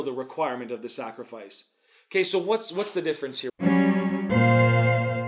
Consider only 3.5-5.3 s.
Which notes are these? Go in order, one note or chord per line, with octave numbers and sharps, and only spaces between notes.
F#3 G3 C#4
A#2 C5 F5